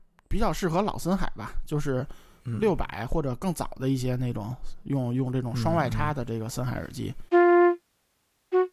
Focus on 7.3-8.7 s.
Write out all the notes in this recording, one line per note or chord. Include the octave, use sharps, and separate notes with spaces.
F4
F#4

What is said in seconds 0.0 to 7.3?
比较适合老森海吧，就是嗯六百或者更早的一些那种用用这种双外插的这个森海耳机，